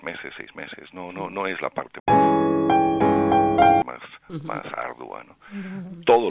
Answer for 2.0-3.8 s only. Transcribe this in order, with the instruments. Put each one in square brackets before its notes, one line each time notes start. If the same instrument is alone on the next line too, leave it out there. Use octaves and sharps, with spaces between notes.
[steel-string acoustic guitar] G2 E3 G#3 C#4 [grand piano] G#5
[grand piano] G5
[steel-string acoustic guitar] G2 E3 G#3 C#4 [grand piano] G#5
[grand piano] G5
F5
G5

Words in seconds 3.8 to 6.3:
más, más ardua, ¿no? Todo